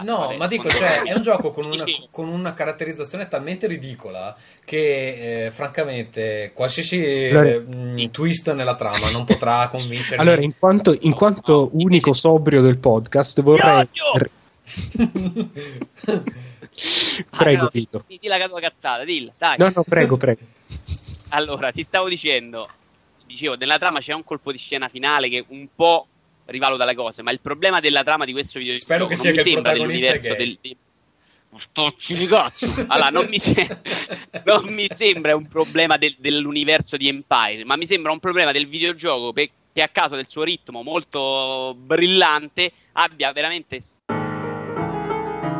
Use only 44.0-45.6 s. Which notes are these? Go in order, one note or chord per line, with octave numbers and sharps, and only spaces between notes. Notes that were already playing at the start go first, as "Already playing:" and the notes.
A#1 G#2 D#3 A4
A#4
A#4
C#2 C#3 E3 A4
G#4
G#4
A4
G#4
C#3 E3 D#4